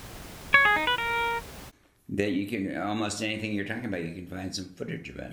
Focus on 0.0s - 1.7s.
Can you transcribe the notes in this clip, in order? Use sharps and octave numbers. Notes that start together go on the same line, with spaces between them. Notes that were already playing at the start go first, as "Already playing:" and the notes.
C#5
G#4
D#4
B4
A#4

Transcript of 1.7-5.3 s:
that you can almost anything you're talking about you can find some footage about it.